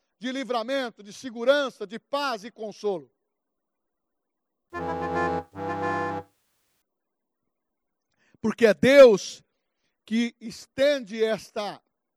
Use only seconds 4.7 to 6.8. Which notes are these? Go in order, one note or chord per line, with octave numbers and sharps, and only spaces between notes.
F2 E3 F4
E4
F4
F4
G2 E3
F4
F4